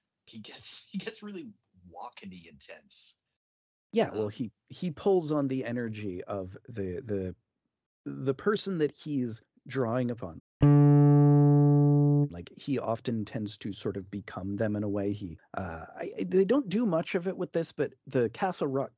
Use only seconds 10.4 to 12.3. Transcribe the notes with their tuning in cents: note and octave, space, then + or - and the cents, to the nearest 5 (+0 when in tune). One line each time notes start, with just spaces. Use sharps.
D3 -25